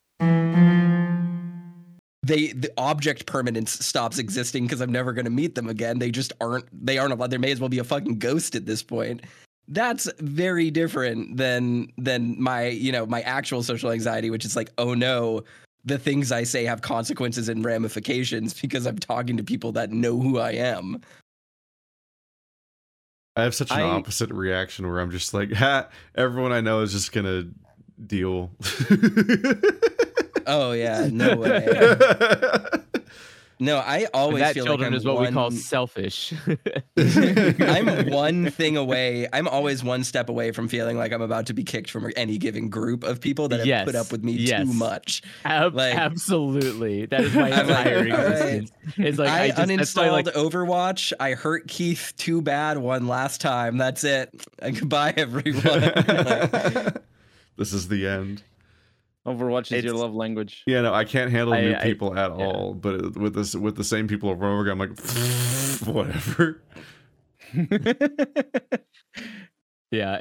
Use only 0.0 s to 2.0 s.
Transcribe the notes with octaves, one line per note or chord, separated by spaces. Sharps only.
E3
F3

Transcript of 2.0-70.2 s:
they the object permanence stops existing because I'm never gonna meet them again. They just aren't they aren't allowed. There may as well be a fucking ghost at this point. That's very different than than my, you know, my actual social anxiety, which is like, oh no, the things I say have consequences and ramifications because I'm talking to people that know who I am. I have such an I- opposite reaction where I'm just like, ha, everyone I know is just gonna deal. Oh yeah, no way. No, I always that feel children like I'm is what we call selfish. I'm one thing away. I'm always one step away from feeling like I'm about to be kicked from any given group of people that have Yes, put up with me yes. too much. Ab- Like- absolutely. That is my I'm entire all right. existence. It's like I, I, just, that's uninstalled like, Overwatch. I hurt Keith too bad one last time. That's it. Uh, Goodbye, everyone. Like, this is the end. Overwatch is your love language. Yeah, no, I can't handle I- new I- people at yeah. all. But with this, with the same people over and over again, I'm like, whatever. yeah.